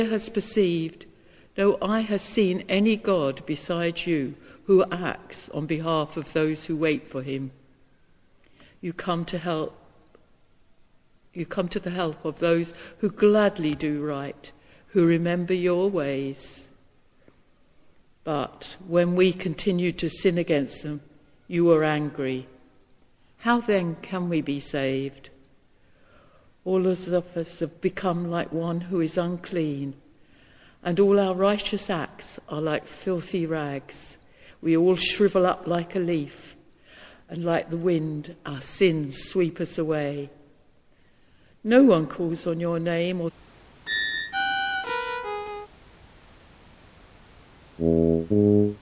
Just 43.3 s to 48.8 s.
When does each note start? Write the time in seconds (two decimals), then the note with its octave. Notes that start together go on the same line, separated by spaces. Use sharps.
43.88 A6 A#6
44.33 G5 F#6
44.87 A#4 B4
45.24 G#4
47.80 E2
48.30 G#2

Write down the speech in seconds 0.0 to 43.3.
has perceived, no eye has seen any God besides you who acts on behalf of those who wait for him. You come to help. You come to the help of those who gladly do right, who remember your ways. But when we continued to sin against them, you were angry. How then can we be saved? All of us have become like one who is unclean, and all our righteous acts are like filthy rags. We all shrivel up like a leaf, and like the wind, our sins sweep us away. No one calls on your name or